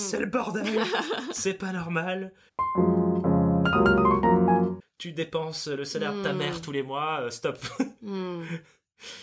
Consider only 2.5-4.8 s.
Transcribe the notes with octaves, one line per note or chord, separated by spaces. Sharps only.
C6
F#2 F3 G#3
F2 C#3 G#3
F6
C#2 C3 F#3 A#3 D#6
F6
D#6
C6
C#6
F#2 F3 A#3 A#5
G#5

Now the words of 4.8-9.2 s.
Tu dépenses le salaire de ta Mm. mère tous les mois, euh, stop. Hmm.